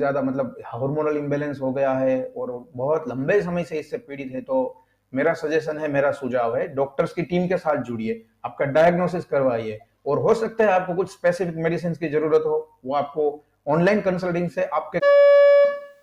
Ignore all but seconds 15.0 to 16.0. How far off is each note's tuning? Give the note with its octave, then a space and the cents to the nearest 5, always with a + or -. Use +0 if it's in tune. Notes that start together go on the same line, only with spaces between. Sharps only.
C#5 +45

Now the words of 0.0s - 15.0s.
ज़्यादा मतलब हार्मोनल इम्बेलेंस हो गया है, और बहुत लंबे समय से इससे पीड़ित है तो मेरा सजेशन है, मेरा सुझाव है डॉक्टर्स की टीम के साथ जुड़िए, आपका डायग्नोसिस करवाइए, और हो सकता है आपको कुछ स्पेसिफिक मेडिसिन की ज़रूरत हो, वो आपको ऑनलाइन कंसल्टिंग से आपके